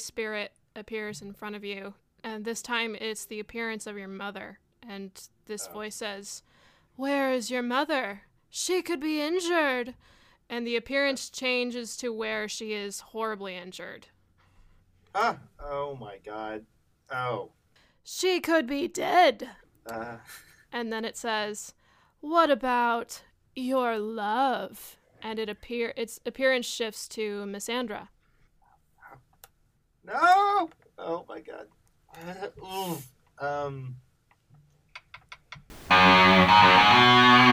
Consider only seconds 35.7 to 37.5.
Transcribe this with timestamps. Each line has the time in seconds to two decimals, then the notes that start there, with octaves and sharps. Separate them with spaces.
35.91 F#2
36.48 G#2
36.62 F#2
36.77 G#2
36.91 B2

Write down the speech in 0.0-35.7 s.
spirit appears in front of you, and this time it's the appearance of your mother. And this Oh. voice says, Where is your mother? She could be injured. And the appearance changes to where she is horribly injured. Ah. Oh my god. Oh. She could be dead. Uh. And then it says, What about your love? And it appear its appearance shifts to Miss Missandra. No. Oh my god. Oof. Um.